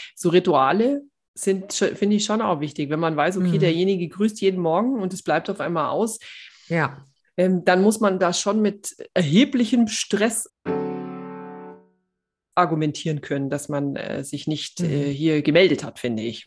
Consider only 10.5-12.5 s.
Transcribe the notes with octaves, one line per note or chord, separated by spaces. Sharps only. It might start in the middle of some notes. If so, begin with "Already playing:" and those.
D3 F#3 C4 F#4 A4